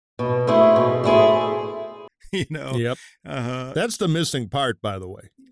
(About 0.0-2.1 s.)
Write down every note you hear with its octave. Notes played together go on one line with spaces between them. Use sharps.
B2
A3 E4 G#4 C5
B2
A3 E4 G#4 C5